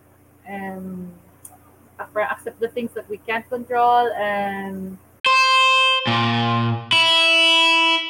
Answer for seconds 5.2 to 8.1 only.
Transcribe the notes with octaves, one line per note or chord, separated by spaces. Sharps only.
C5
A#2
E4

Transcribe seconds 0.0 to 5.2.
And uh, accept the things that we can't control and